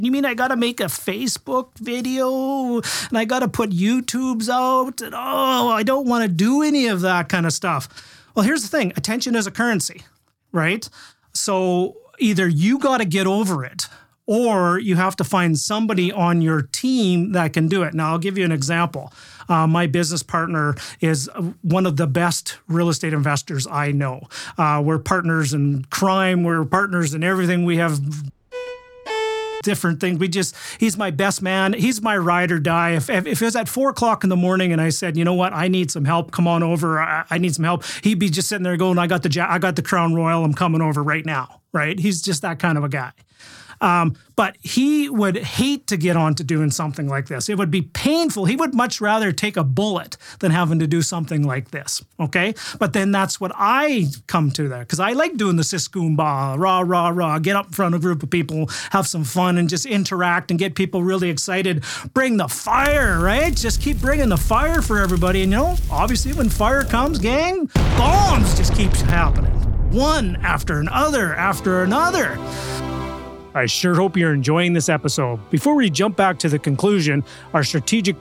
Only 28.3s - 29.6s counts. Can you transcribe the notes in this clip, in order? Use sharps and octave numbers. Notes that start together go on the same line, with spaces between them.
B4
A4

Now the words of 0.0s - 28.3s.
You mean I got to make a Facebook video and I got to put YouTubes out? And oh, I don't want to do any of that kind of stuff. Well, here's the thing attention is a currency, right? So either you got to get over it or you have to find somebody on your team that can do it. Now, I'll give you an example. Uh, my business partner is one of the best real estate investors I know. Uh, we're partners in crime. We're partners in everything. We have